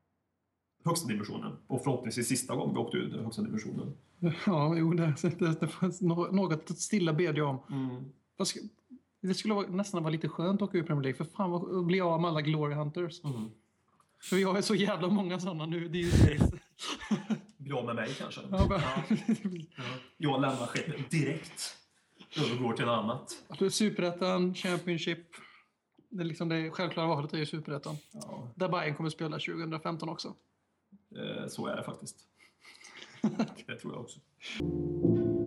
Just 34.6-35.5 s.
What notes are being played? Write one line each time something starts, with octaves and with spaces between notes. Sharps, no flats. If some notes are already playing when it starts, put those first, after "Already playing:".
Already playing: E2 D3 F3
A#1 A2 F3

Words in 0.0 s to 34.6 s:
högsta divisionen. Och förhoppningsvis sista gången vi åkte ur högsta divisionen. Ja, jo, det, det, det fanns nå- något att stilla bedja om. Mm. Det skulle vara, nästan vara lite skönt att åka ur Premier League. För fan vad, bli av med alla Glory Hunters. Mm. För vi har ju så jävla många sådana nu. Det är ju Bra med mig kanske. ja, bara- Ja. Jag lämnar skeppet direkt. Övergår till något annat. Superettan, Championship. Det är liksom det självklara valet är ju Superettan. Ja, Där Bayern kommer spela 2015 också. Eh, så är det faktiskt. Det tror jag också.